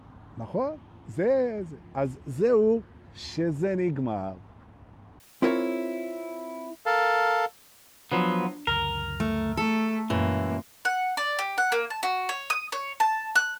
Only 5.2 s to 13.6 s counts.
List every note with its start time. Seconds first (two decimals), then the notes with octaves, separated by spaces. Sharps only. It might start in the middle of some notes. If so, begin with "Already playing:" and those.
5.42 C4 E4 F4 A#4 C#5
6.86 A4 A#4 F5 A5
8.12 F3 F#3 B3 D4
8.67 C#2 F#2 D3 A#4
9.20 A3
9.57 A3 A4
10.10 F#2 A#2 E3 G#3 A#3
10.85 F#5
11.17 D5
11.39 G4
11.58 F#5
11.72 A#3
11.90 A5
12.03 F#4
12.29 C#5
12.50 D#6
12.72 C#5
13.00 A5
13.35 F#6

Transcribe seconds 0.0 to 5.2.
נכון? זה, זה. אז זהו שזה נגמר.